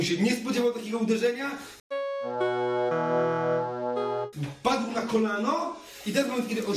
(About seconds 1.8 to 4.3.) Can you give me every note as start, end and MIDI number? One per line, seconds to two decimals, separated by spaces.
1.91 2.30 73
2.22 4.24 47
2.41 2.89 66
2.91 3.66 52
3.96 4.26 68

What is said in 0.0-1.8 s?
się nie spodziewał takiego uderzenia,